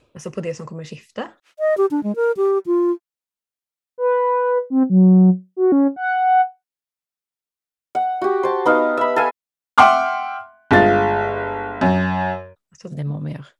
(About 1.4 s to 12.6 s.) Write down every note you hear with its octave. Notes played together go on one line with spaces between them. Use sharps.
D#5
G4
D4
G#3
A#4
G4
F4
B4
C4
F#3
F#4
C#4
F#5
F#5
F#4 G4
C5 A5
B3 D#4 F5
E5 B5
A4 F5 G#5
E5 F#5 G5 C6 D6 F6
G1 G#3 F4 A6
F#2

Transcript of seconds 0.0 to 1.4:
Altså på det som kommer skifte.